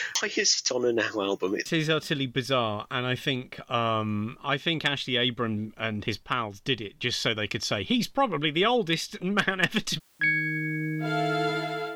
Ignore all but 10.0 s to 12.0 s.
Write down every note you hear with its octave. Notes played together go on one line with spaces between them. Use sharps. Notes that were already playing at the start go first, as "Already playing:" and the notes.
D#3 G#6 C#7
E4 A4 F5